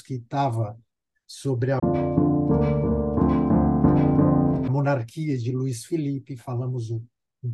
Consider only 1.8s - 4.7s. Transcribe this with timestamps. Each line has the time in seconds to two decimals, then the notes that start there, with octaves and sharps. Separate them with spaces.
1.82 F2 D3 F3 D4 F4
2.16 F2 D3 F3 D4 F4
2.49 D2 D3 A#3 D4
2.83 D2 D3 A#3 D4
3.17 D2 D3 F3 C4
3.50 D2 D3 F3 C4
3.84 G1 F2 D3 F3 C4
4.17 G1 F2 D3 F3 C4
4.52 C3